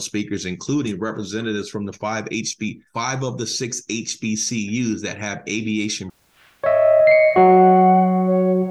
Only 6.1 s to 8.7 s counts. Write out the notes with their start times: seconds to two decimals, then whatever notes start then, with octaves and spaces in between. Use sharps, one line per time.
6.64 C#5 D#5 E5
7.07 C7 C#7
7.36 F#3 F#4 F#5
8.27 C#5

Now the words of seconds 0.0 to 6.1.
speakers, including representatives from the five HB, five of the six HBCUs that have aviation